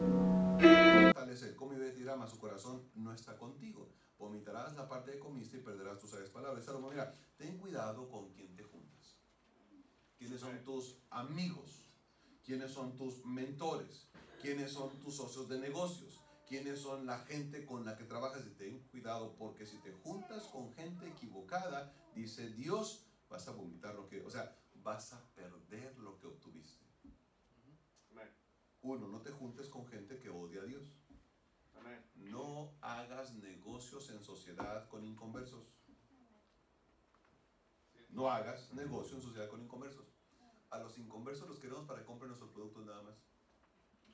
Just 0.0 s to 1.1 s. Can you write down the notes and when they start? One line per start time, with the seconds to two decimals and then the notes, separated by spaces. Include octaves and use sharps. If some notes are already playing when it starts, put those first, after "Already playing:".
Already playing: F#2 D3 F#3 B3 D4
0.60 E4
0.93 F#3 A3 C4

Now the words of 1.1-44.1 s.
tal es él. Como y y su corazón no está contigo. Vomitarás la parte de comiste y perderás tus sabias palabras. Salomón, mira, ten cuidado con quien te juntas. ¿Quiénes son tus amigos? ¿Quiénes son tus mentores? ¿Quiénes son tus socios de negocios? ¿Quiénes son la gente con la que trabajas? Y ten cuidado porque si te juntas con gente equivocada, dice Dios, vas a vomitar lo que, o sea, vas a perder lo que obtuviste. Uno, no te juntes con gente que odia a Dios. No hagas negocios en sociedad con inconversos. No hagas negocio en sociedad con inconversos. A los inconversos los queremos para que compren nuestros productos nada más.